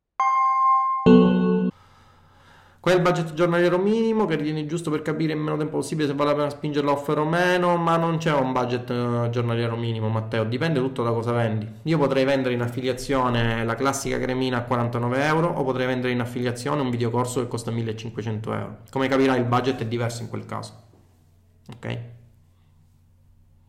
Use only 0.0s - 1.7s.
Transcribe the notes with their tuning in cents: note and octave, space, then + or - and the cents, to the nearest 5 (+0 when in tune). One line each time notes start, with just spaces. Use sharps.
G5 +15 C6 +20
F#3 -20 B3 +0 A4 +0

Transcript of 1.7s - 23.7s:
Qual è il budget giornaliero minimo che ritieni giusto per capire in meno tempo possibile se vale la pena spingere l'offer o meno? Ma non c'è un budget eh, giornaliero minimo, Matteo, dipende tutto da cosa vendi. Io potrei vendere in affiliazione la classica cremina a 49 euro o potrei vendere in affiliazione un videocorso che costa 1500 euro. Come capirai il budget è diverso in quel caso. Ok?